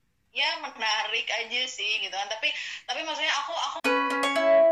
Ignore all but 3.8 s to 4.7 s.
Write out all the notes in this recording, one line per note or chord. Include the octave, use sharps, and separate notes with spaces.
C#4 B4
C#4
C#5
E4